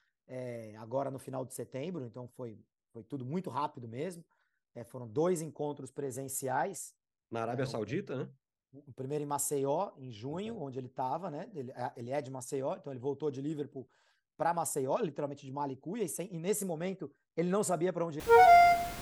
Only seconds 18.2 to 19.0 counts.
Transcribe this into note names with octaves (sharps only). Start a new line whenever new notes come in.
A#4
F#5
F5